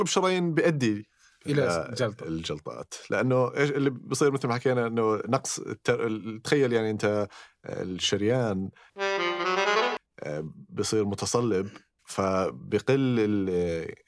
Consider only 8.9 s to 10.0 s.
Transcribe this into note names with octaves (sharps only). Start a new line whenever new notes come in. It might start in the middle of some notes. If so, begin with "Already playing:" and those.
G3
F3
F3
F#3
G3
G#3
A3
B3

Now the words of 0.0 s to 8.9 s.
الشرايين بيؤدي إلى آه، جلطة. الجلطات. لأنه إيش اللي بصير مثل ما حكينا إنه نقص التر... ال- تخيل يعني أنت الشريان